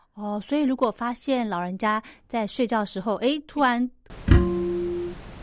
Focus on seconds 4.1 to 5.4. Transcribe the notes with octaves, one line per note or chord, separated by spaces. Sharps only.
F#3 F4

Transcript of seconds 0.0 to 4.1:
哦，所以如果发现老人家在睡觉的时候，诶，突然